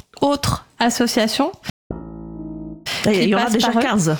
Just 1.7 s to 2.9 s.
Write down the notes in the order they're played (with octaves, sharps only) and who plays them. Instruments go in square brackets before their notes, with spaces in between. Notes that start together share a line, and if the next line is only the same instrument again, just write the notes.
[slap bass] A1
[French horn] D#4